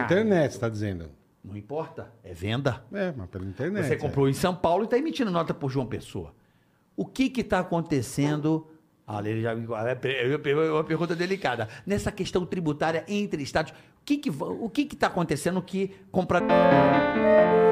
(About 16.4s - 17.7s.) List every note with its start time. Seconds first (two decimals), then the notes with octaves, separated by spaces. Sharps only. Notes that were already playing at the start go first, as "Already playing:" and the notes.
Already playing: A3 C4
16.49 F3 D5
16.63 C#5
16.71 C#3 D5
16.93 D4
17.15 A3
17.23 D#5
17.38 F3
17.51 A4